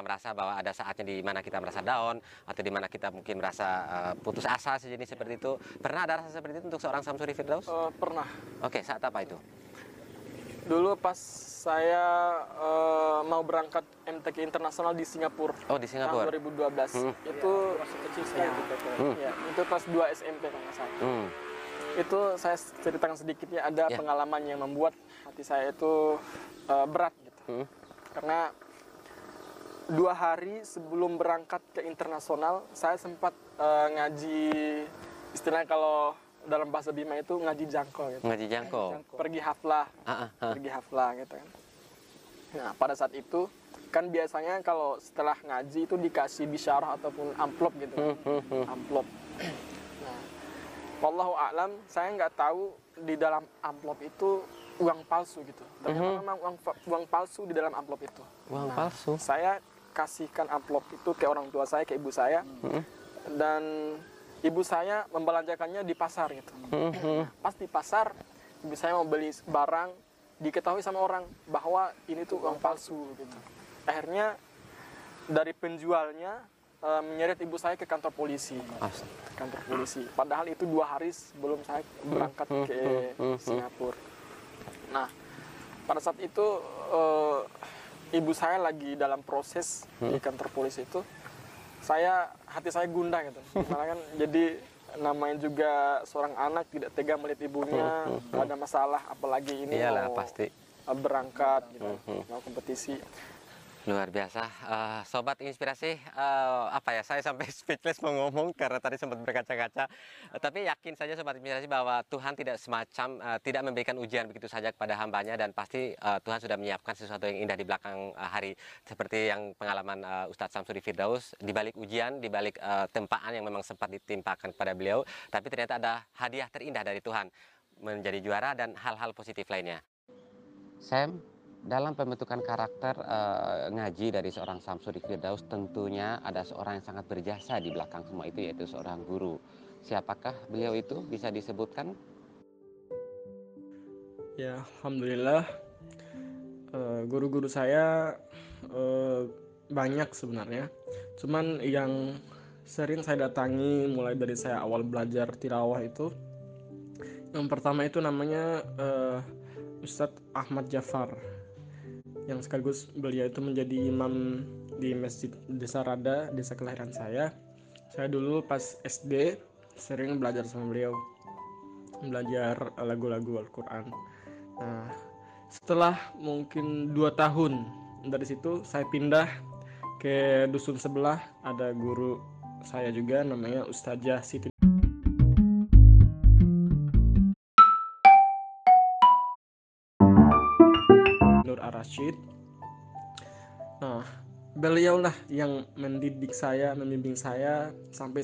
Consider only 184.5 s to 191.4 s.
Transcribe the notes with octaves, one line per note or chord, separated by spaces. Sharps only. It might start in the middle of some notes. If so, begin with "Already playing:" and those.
F#3
D4
D4
B1
G#3
G#1
D#3
G#1
F3
D3
A1
G3
E6
G5
F#5
B5
G2
D2
D6
E4
F7
G4
E7
C#2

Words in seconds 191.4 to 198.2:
Nur Ar-Rasyid. Nah, beliau lah yang mendidik saya, membimbing saya sampai